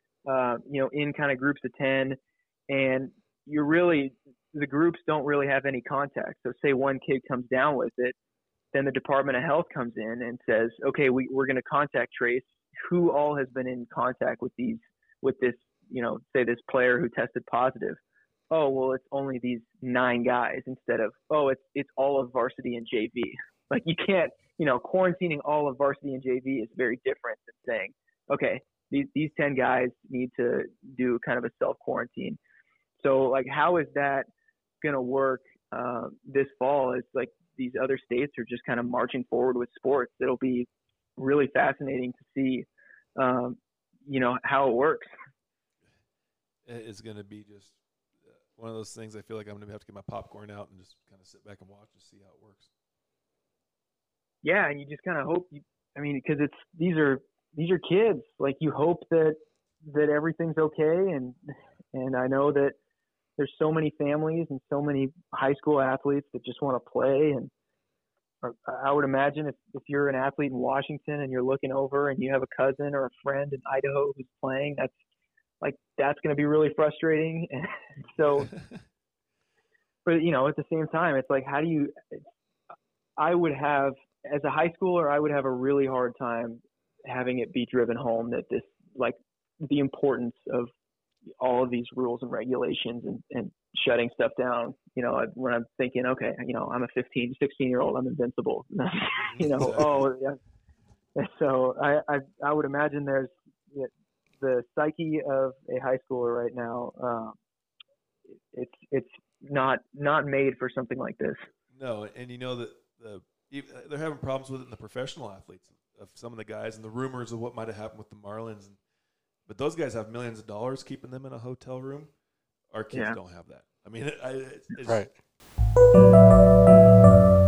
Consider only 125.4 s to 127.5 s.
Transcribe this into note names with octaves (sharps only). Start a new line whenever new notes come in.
A1
B4
A2 F#3 D5
E5
A1 D5
A2 F#3 E5
F#2 D5